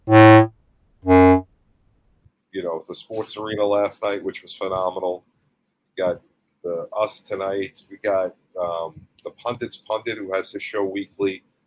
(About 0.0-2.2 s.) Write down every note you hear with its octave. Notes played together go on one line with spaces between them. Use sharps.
A2
F#2